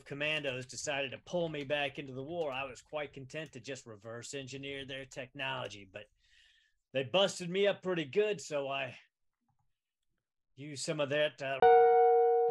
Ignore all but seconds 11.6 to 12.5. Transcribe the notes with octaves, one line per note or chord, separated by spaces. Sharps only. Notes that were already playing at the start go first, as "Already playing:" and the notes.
A#4 F#5